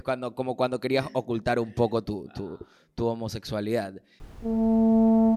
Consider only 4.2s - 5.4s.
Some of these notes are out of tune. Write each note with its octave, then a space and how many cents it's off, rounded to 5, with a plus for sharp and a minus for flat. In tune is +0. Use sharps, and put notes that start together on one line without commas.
A3 +30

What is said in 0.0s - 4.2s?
Cuando, como cuando querías ocultar un poco tu, tu, tu homosexualidad.